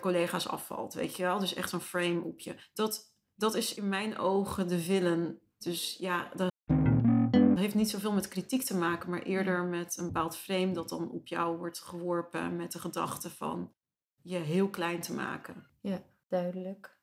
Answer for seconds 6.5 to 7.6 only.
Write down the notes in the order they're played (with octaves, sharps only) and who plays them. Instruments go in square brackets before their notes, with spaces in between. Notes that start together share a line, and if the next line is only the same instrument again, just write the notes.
[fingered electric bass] C#2 D#3 C4
[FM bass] A#2
[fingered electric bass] A#3 C#4
[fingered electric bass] G2 G#3 D4 [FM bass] B3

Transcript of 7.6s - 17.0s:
heeft niet zoveel met kritiek te maken, maar eerder met een bepaald frame dat dan op jou wordt geworpen met de gedachte van je heel klein te maken. Duidelijk.